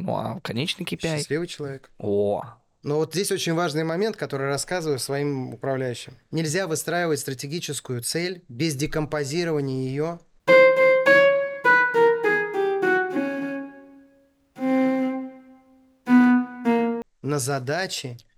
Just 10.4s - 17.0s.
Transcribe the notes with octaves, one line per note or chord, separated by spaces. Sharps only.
C5
C5
C#5
B4
A#4
G#4
G4
F#4
C#4
C4
B3
A#3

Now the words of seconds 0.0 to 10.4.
Ну, а конечный KPI? Счастливый человек. О, Но вот здесь очень важный момент, который рассказываю своим управляющим. Нельзя выстраивать стратегическую цель без декомпозирования ее